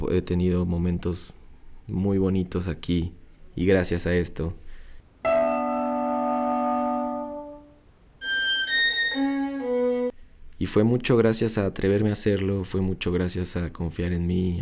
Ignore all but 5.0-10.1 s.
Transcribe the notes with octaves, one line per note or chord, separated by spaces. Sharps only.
B3 D4 E5
G6
A#6
C#4
B3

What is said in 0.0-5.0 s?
He, tenido momentos muy bonitos aquí y gracias a esto.